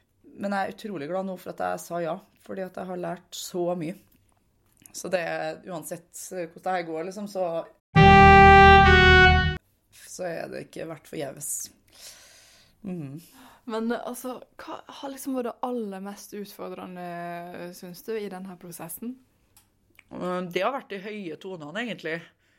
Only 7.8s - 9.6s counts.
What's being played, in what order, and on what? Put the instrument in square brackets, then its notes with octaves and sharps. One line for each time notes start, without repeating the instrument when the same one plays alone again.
[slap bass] E1 D#2 D#3 G3 [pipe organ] G4
[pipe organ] F#4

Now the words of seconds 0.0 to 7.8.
men, jeg er utrolig glad nå for at jeg sa ja, fordi at jeg har lært så mye. Så det uansett hvordan det her går, liksom, så,